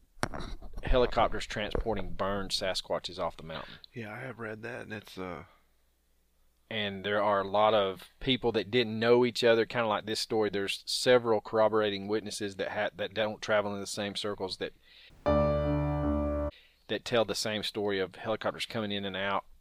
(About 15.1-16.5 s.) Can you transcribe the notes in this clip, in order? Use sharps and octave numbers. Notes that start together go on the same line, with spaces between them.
D2 D5
D3
D2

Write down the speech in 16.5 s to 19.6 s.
that tell the same story of helicopters coming in and out